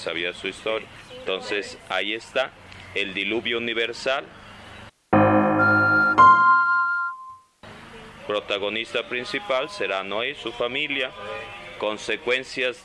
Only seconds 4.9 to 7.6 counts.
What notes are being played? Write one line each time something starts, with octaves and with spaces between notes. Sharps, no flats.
G#1
F6
C6 F6